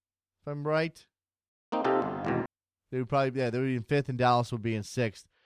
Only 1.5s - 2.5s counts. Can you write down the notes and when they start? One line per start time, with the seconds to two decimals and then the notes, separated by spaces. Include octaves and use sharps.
1.72 A#3 C4 D#4
1.84 C3 D#4 F4 G4 A4
2.02 G1
2.25 G#1 E2 B2